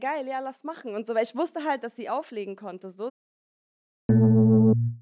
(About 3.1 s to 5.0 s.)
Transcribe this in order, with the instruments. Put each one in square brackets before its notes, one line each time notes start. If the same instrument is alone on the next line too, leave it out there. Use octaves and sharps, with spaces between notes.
[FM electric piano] A#2 [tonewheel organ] A3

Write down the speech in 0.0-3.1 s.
geil, ja, lass machen und so, weil ich wusste halt, dass sie auflegen konnte, so,